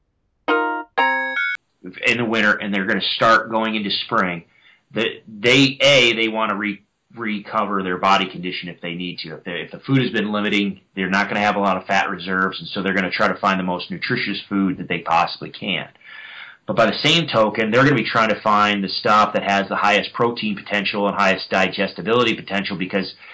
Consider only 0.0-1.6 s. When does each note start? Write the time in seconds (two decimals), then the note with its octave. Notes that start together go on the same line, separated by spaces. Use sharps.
0.48 D#4 F4 A#4
0.98 C4 A#5 G#6 C#7
1.36 F6 F#6 C#7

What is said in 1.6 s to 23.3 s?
in the winter and they're going to start going into spring, they a they want to re, recover their body condition if they need to. If, if the food has been limiting, they're not going to have a lot of fat reserves, and so they're going to try to find the most nutritious food that they possibly can. But by the same token, they're going to be trying to find the stuff that has the highest protein potential and highest digestibility potential because